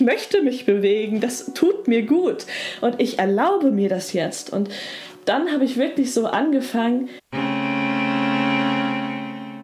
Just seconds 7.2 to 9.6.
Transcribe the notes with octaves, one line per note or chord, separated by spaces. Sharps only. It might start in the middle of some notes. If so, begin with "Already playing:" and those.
C#3 A3 C4